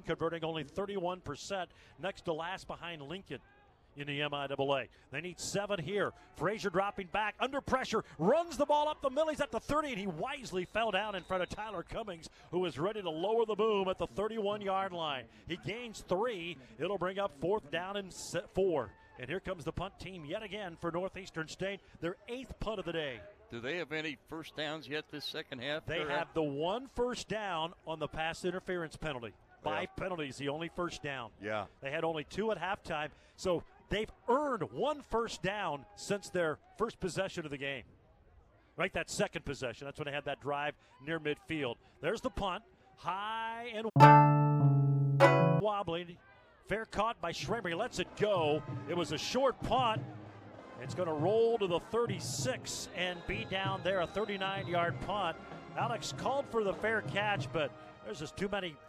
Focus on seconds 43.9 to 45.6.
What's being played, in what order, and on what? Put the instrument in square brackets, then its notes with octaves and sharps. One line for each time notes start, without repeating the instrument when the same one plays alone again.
[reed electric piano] C#3
[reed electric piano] D3 [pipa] A3 D4 A4
[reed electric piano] C#3
[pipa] F#3 C#4 E4 B4
[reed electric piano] E3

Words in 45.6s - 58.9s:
wobbling. Fair caught by Schramer. He lets it go. It was a short punt. It's going to roll to the 36 and be down there, a 39 yard punt. Alex called for the fair catch, but there's just too many